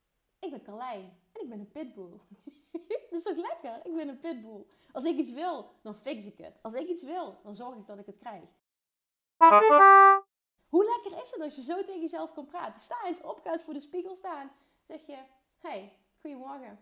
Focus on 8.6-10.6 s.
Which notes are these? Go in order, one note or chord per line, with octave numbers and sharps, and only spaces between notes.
E4
G#3
A4
D4
G4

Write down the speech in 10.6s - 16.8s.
Hoe lekker is het als je zo tegen jezelf kan praten? Sta eens op, ga voor de spiegel staan. Zeg je, hey, goedemorgen.